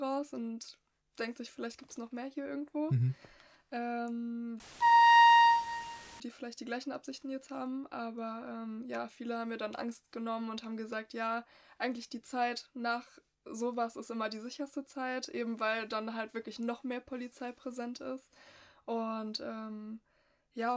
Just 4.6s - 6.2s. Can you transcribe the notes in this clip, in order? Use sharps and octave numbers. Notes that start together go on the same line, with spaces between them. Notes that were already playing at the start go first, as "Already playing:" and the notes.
A#5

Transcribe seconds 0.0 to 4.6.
raus und denkt sich, vielleicht gibt es noch mehr hier irgendwo, mhm. Ähm,